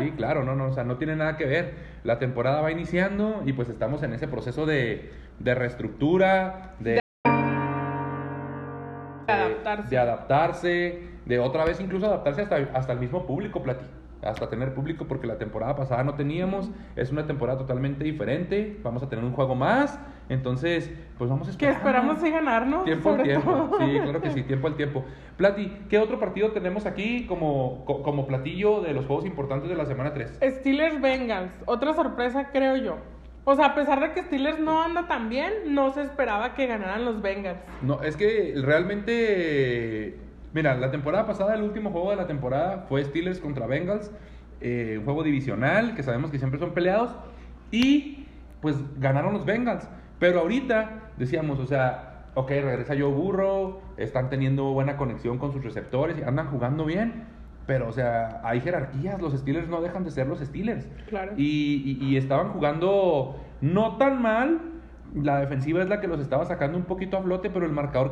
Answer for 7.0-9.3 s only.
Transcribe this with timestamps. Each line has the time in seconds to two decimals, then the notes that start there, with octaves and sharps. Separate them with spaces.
7.25 F#1 A#3 D4 A#5 D7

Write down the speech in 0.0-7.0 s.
Sí, claro, no, no, o sea, no tiene nada que ver. La temporada va iniciando y pues estamos en ese proceso de, de reestructura, de, De